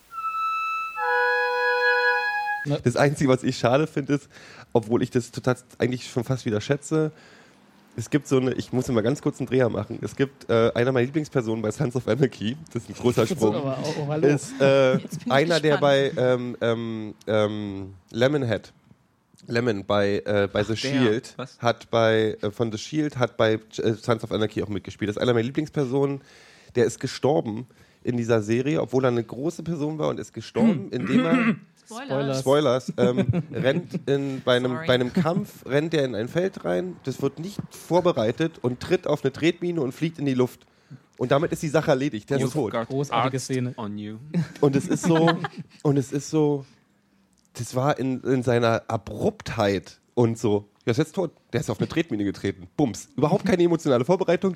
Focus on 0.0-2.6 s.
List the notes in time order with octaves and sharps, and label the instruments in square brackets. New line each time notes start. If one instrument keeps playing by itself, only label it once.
[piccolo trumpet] E6
[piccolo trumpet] B4 [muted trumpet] G#5